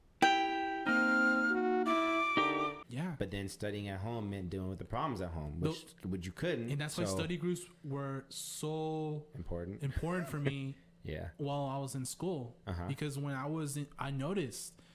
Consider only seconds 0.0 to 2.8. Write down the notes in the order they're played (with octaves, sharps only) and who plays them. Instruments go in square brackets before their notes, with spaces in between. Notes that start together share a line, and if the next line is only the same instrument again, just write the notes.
[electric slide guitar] E4 G4 [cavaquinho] G5
[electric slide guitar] A#3 D#4 [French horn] C4 [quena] F6
[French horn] F#4
[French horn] E4 [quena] D6
[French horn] D3 [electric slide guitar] D#4 G4 A#4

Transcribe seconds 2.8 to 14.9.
Yeah. But then studying at home meant dealing with the problems at home, which which you couldn't. and that's why study groups were so important. important for me Yeah. while I was in school Uh-huh. because when I was in, I noticed